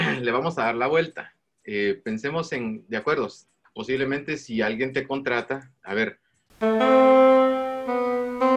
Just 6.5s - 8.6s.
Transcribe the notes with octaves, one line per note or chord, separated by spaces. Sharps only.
A3
C4
B3
C4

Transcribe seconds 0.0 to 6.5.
le vamos a dar la vuelta. Eh, pensemos en, de acuerdo, posiblemente si alguien te contrata, a ver,